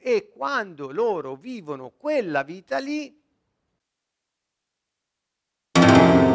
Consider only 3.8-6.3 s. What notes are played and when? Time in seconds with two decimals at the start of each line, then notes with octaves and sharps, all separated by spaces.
5.75 F2
5.82 A2
5.88 C3
5.95 F#2